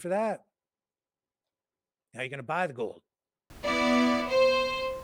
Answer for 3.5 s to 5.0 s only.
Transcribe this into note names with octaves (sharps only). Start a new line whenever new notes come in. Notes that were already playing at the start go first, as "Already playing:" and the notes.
B3 E4 D5
C5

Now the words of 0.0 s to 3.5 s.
for that? How are you going to buy the gold?